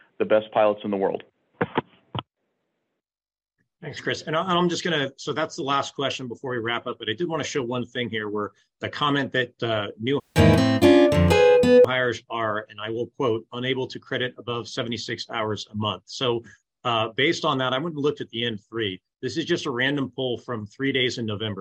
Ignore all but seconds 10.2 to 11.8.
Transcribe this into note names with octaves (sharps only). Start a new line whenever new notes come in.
E2 G#2 D#3 A#3 D#4 E4
A2 C4
C#4 D4 F4
F2 D3
G#4 B4 C5 G#5
B3